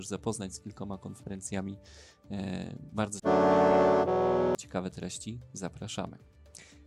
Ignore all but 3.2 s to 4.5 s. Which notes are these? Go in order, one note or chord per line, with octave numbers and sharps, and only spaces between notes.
F#2 D3 F#3 A3 D4
E2 B2 F#3